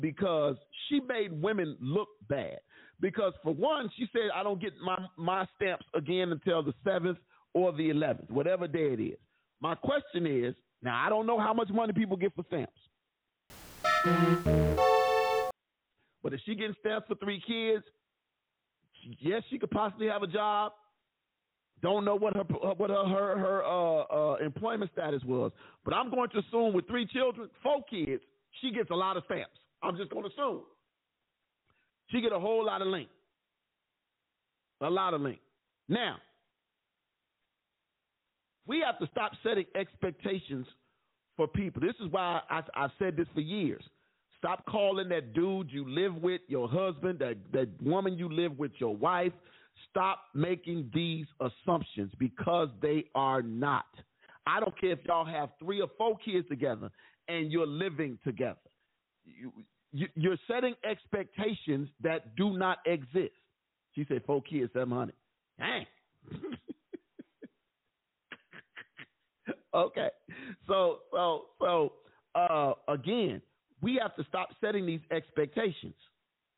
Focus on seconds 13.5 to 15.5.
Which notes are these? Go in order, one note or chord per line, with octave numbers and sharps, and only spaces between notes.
D#5 F5 D6 E6 A6 A#6
E3 F3 F4
D#2 A4 D#5
A4 C5 F#5 A5 C#6